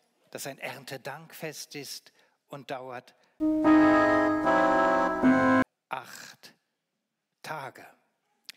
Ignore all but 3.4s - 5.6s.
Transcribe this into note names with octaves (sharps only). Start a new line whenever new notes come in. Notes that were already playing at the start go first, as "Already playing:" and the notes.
Already playing: D#4
C4 D#4 E4 G#4 D#5
F#3 C4 E4
C4 E4 C5 F#5